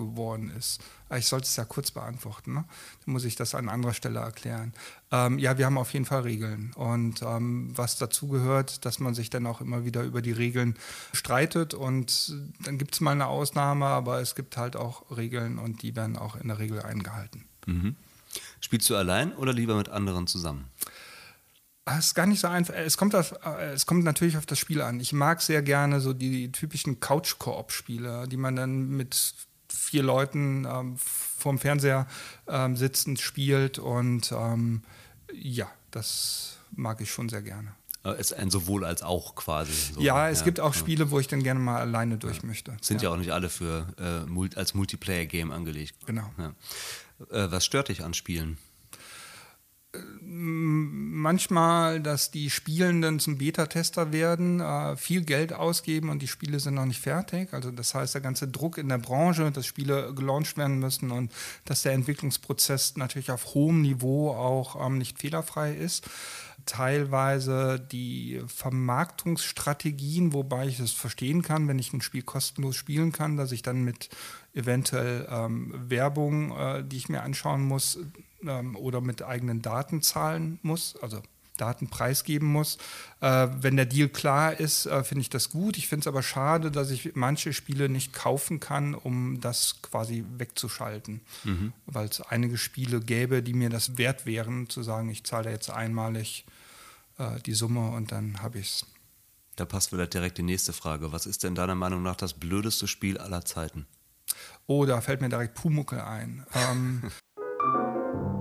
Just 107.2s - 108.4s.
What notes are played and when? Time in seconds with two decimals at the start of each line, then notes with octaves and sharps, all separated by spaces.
107.37 G#4 B4
107.60 C3 D6
107.74 A#3 F4 C5 F#5
107.94 C4 F4 A#4 C5
108.13 F#1 G2